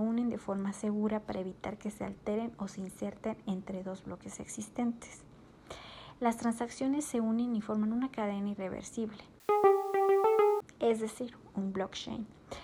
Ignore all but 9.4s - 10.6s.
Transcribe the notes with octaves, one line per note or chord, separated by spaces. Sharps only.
G#4
G4
G4
G4
A4
G#4